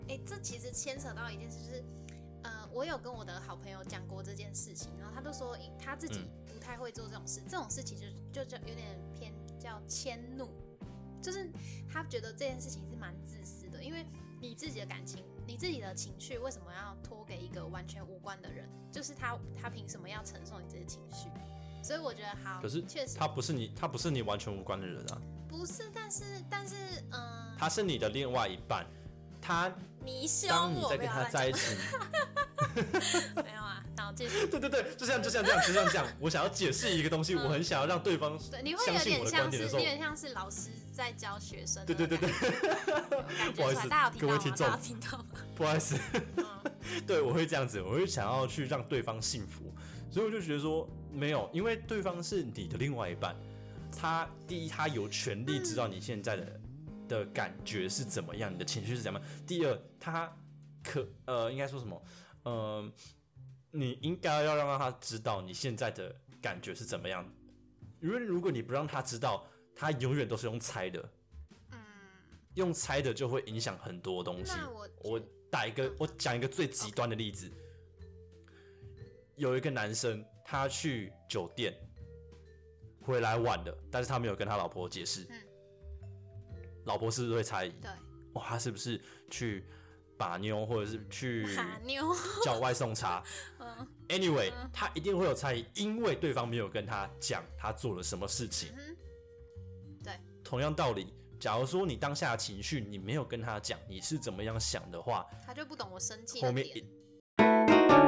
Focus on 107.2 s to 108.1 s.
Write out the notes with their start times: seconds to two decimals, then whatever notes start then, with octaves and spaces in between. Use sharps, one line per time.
107.39 A3 E4 F#4 B4
107.68 D#4 E4 F#4 A#4 C5 D#5
107.89 D3 C#4 D4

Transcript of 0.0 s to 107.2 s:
哎、这其实牵扯到一件事，就是，呃，我有跟我的好朋友讲过这件事情，然后他都说他自己嗯。不太会做这种事，这种事情就就叫有点偏叫迁怒，就是他觉得这件事情是蛮自私的，因为你自己的感情、你自己的情绪为什么要托给一个完全无关的人？就是他他凭什么要承受你这些情绪？所以我觉得好，可是确实他不是你，他不是你完全无关的人啊，不是，但是但是嗯，他是你的另外一半，他当你在跟他在一起，讲没有啊，然后继续。对对对，就像就像这样，就像这样， 我想要解释一个东西，我很想要让对方对，你会有点像是，有，点像是老师在教学生对的对对对，不好意思？各位听众。大家听到吗？不好意思。嗯。对，我会这样子，我会想要去让对方幸福，所以我就觉得说没有，因为对方是你的另外一半，他第一他有权利知道你现在的、的感觉是怎么样，你的情绪是怎么样；第二，他可呃应该说什么，呃，你应该要让他知道你现在的感觉是怎么样，因为如果你不让他知道，他永远都是用猜的，嗯，用猜的就会影响很多东西。那我我打一个，我讲一个最极端的例子，有一个男生他去酒店回来晚了，但是他没有跟他老婆解释，嗯。老婆是不是会猜疑？对。哇，他是不是去把妞，或者是去，叫外送茶 嗯？Anyway，他一定会有猜疑，因为对方没有跟他讲他做了什么事情。嗯对，同样道理，假如说你当下的情绪你没有跟他讲你是怎么样想的话，他就不懂我生气后面，